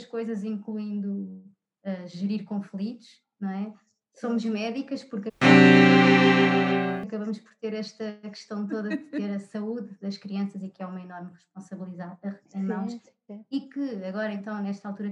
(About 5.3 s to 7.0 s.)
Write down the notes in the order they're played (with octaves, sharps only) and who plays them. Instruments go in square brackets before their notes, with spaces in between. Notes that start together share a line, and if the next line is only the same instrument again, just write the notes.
[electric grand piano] C3 F#3 D4 [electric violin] C4 G4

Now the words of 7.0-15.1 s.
acabamos por ter esta questão toda de ter a saúde das crianças e que é uma enorme responsabilidade em mãos sim, sim. e que agora então nesta altura